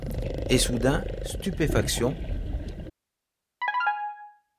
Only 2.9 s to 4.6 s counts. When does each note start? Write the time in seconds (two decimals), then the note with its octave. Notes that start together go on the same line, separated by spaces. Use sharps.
3.62 B5
3.68 G#5
3.74 B5
3.80 F6
3.87 G#5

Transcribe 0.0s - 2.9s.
Et soudain, stupéfaction,